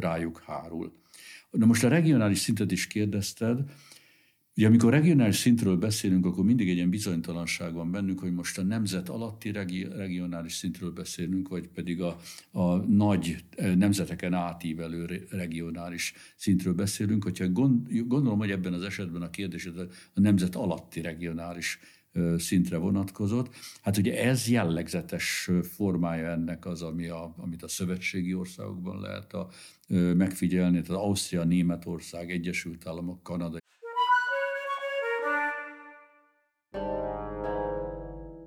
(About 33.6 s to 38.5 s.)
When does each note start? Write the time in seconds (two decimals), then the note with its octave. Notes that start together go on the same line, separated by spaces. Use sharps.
33.83 A#4
33.95 B5
34.10 F#6
34.30 C#5
34.53 C#5
34.67 C#6
34.79 C#5
35.00 A#4
35.21 D4
36.74 G1 G#2 G3 D4
37.44 E3 D#4 E4